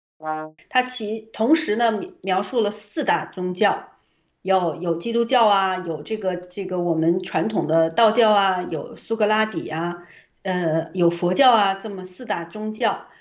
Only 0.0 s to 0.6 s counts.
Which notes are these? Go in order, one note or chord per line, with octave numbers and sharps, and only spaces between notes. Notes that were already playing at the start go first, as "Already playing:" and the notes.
D#3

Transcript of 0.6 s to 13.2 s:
它其同时呢描述了四大宗教，有有基督教啊，有这个这个我们传统的道教啊，有苏格拉底啊，呃，有佛教啊，这么四大宗教。